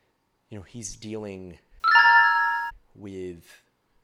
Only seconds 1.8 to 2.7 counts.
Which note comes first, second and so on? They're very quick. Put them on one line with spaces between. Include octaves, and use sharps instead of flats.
E6 F6 A6 A#5 G#6